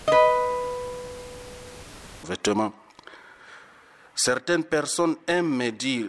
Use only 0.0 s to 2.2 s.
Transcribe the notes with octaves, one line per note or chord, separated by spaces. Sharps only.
B4 D#5